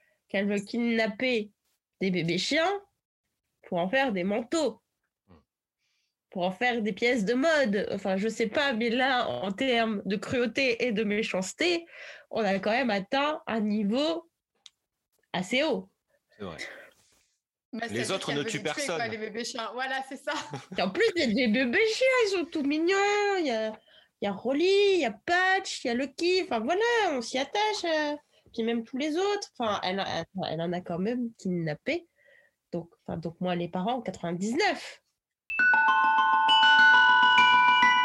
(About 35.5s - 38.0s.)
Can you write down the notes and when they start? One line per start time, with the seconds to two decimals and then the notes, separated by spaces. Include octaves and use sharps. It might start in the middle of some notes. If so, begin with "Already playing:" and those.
Already playing: E7
35.59 F#6
35.74 A5
35.88 C6
36.04 A5
36.18 C6
36.33 A5
36.48 A5 F#7
36.63 F#6
36.79 F#6
36.94 B5
37.09 B5
37.23 B5
37.38 B5 D7
37.54 B5
37.68 B5
37.82 B5 B6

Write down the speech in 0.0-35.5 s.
qu'elle veut kidnapper des bébés chiens pour en faire des manteaux, pour en faire des pièces de mode. Enfin, je sais pas, mais là, en termes de cruauté et de méchanceté, on a quand même atteint un niveau assez haut. C'est vrai. Bah, Les autres ne tuent les tuer, personne. quoi, les bébés chiens. Voilà, c'est ça. Et en plus, il y a des bébés chiens, ils sont tout mignons. Il y a, il y a Rolly, il y a Patch, il y a Lucky. Enfin voilà, on s'y attache. euh. Puis même tous les autres. Enfin, elle, en a quand même kidnappé. Donc, enfin, donc moi, les parents, en 99.